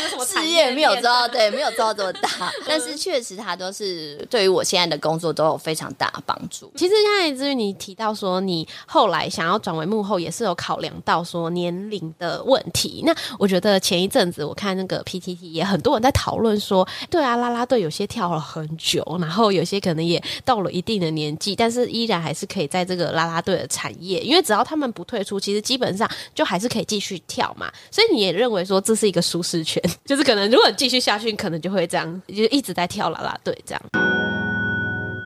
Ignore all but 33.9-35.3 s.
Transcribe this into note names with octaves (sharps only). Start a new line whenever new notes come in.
E2 G#2 B2 F#3 F#6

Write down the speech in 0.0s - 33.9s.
事业没有做到，对，没有做到这么大。但是确实，它都是对于我现在的工作都有非常大的帮助。其实刚才至于你提到说，你后来想要转为幕后，也是有考量到说年龄的问题。那我觉得前一阵子我看那个 PTT 也很多人在讨论说，对啊，啦啦队有些跳了很久，然后有些可能也到了一定的年纪，但是依然还是可以在这个啦啦队的产业，因为只要他们不退出，其实基本上就还是可以继续跳嘛。所以你也认为说这是一个舒适圈， 就是可能如果继续下去，可能就会这样，就一直在跳啦啦队这样。